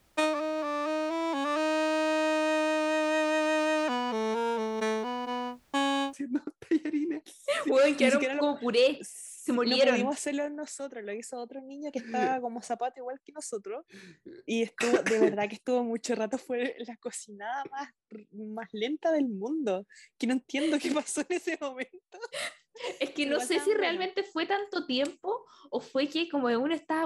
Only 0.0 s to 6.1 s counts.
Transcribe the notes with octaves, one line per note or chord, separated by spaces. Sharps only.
D#4
D4
D#4
D4
D#4
E4
C#4
D4
D#4
B3
A3
A#3
A3
A3
B3
B3
C#4